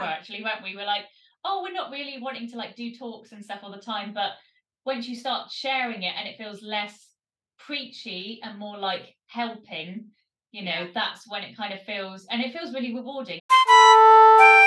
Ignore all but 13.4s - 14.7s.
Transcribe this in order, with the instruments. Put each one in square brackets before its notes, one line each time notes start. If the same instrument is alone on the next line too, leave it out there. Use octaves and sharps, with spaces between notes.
[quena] C6
[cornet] A4 [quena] B5
[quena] G5